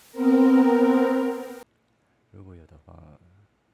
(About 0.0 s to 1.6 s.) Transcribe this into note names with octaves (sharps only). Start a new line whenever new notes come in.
B3 C4 A#4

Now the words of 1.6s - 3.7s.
如果有的话，